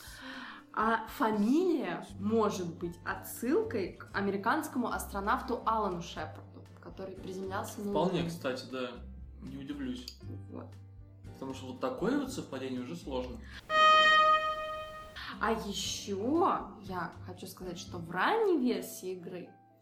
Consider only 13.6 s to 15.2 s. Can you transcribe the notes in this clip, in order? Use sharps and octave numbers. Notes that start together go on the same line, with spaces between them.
D#5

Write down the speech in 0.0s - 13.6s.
А фамилия может быть отсылкой к американскому астронавту Алану Шепарду, который приземлялся на Вполне, Луну. кстати, да. Не удивлюсь. Вот. Потому что вот такое вот совпадение уже сложно.